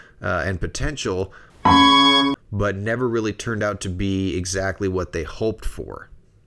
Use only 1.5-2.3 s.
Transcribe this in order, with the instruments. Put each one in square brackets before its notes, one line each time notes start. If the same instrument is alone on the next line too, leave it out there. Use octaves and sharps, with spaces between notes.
[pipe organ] C#3 C#6 G#6 [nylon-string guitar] C#4 [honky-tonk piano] B5